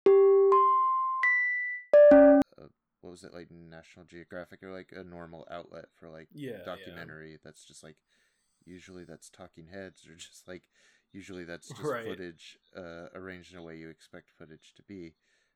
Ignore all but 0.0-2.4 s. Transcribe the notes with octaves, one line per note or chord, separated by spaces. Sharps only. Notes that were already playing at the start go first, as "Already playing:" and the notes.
G4
C6
B6
D5
C#4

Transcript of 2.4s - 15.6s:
a what was it like National Geographic or like a normal outlet for like Yeah, documentary that's just like usually that's talking heads or just like usually that's just Right. footage uh, arranged in a way you expect footage to be.